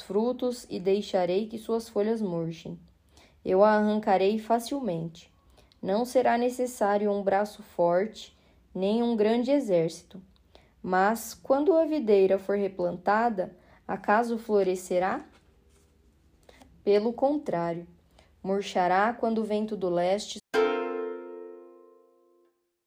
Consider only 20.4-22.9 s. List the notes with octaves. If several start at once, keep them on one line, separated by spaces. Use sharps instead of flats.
C4 F4 A4 A#4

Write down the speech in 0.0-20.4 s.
frutos e deixarei que suas folhas murchem. Eu a arrancarei facilmente. Não será necessário um braço forte, nem um grande exército. Mas, quando a videira for replantada, acaso florescerá? Pelo contrário, murchará quando o vento do leste